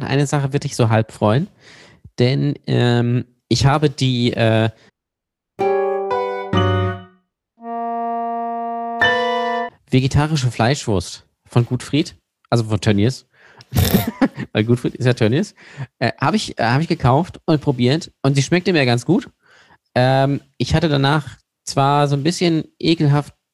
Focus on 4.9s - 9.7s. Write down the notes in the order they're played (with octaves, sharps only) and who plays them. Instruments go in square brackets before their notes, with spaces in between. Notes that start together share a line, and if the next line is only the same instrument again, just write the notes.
[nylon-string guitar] G3 G4 [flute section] G#4 C#5
[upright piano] B4 [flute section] F#5
[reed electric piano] G2 [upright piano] F#3 D6 F#7 [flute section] F#4 F5 D#6
[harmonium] A#3
[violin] B4 [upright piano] A6 F#7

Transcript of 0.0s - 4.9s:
Eine Sache wird dich so halb freuen, denn ähm, ich habe die äh,